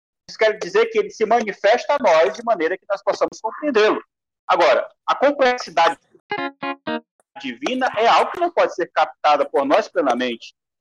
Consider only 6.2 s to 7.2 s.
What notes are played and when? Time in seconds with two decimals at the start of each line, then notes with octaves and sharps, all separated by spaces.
6.31 G#4
6.38 C#4 F4
6.63 C#4 F4
6.87 A#3 D#4